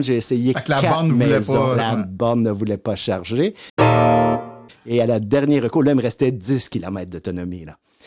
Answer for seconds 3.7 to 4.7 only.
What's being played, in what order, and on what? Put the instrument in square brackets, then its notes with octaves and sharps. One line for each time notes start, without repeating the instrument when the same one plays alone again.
[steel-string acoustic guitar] D#2 A#2 A#3 A4 D#5 E5